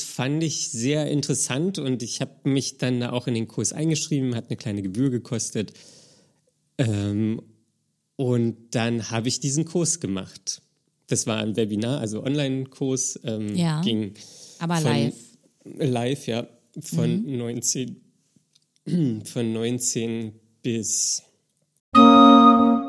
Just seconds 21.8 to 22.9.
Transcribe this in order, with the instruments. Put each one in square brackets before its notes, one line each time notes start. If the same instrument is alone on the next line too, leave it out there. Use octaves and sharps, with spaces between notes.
[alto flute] A#3 [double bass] C#4 [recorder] D#6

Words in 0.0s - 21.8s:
fand ich sehr interessant und ich habe mich dann auch in den Kurs eingeschrieben, hat eine kleine Gebühr gekostet. Ähm, und dann habe ich diesen Kurs gemacht das war ein Webinar, also Online-Kurs, ähm, Ja. ging Aber von, live. Live, ja, von 19, von 19 bis